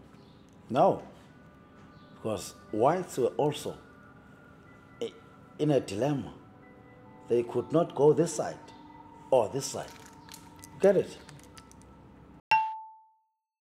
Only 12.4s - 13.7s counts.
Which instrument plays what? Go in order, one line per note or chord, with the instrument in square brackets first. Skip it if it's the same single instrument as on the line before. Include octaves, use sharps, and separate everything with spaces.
[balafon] A5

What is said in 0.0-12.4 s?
no, because whites were also in a dilemma. They could not go this side or this side. Get it?